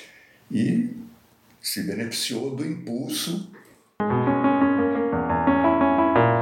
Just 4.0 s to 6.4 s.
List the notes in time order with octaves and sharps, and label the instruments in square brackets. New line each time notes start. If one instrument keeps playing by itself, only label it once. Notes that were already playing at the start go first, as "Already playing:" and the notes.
Already playing: [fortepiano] G#3
B2
C#4
C#4
C#4
A#3
A#3
E2
E2
C#4
E4
C#4
E4
A#2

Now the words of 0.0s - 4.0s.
e se beneficiou do impulso